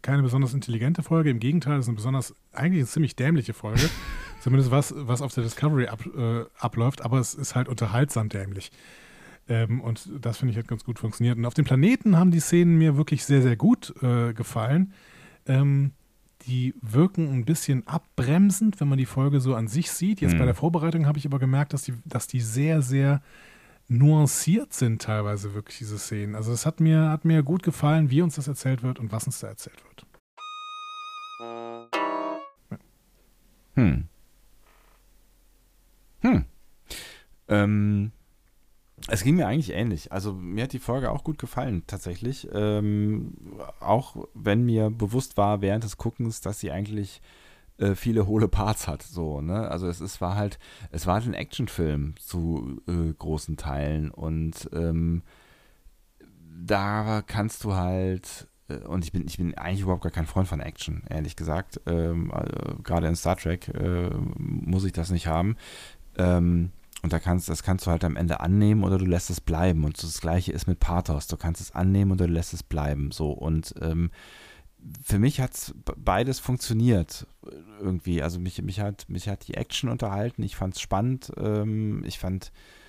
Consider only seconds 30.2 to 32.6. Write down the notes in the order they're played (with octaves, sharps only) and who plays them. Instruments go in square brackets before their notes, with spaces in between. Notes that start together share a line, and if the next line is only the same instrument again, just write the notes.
[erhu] D#6
[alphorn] A#2
[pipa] E3 G3 [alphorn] D#4 [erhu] C#5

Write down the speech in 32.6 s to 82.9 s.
Ja. Hm. Hm. Ähm, es ging mir eigentlich ähnlich. Also mir hat die Folge auch gut gefallen, tatsächlich. Ähm, auch wenn mir bewusst war während des Guckens, dass sie eigentlich äh, viele hohle Parts hat. So, ne? Also es, es war halt, es war halt ein Actionfilm zu äh, großen Teilen und ähm, da kannst du halt, äh, und ich bin, ich bin eigentlich überhaupt gar kein Freund von Action, ehrlich gesagt. Ähm, also, Gerade in Star Trek äh, muss ich das nicht haben. Ähm, und da kannst, das kannst du halt am Ende annehmen oder du lässt es bleiben. Und das gleiche ist mit Pathos. Du kannst es annehmen oder du lässt es bleiben. So. Und ähm, für mich hat beides funktioniert irgendwie. Also mich, mich, hat, mich hat die Action unterhalten. Ich fand es spannend. Ähm, ich fand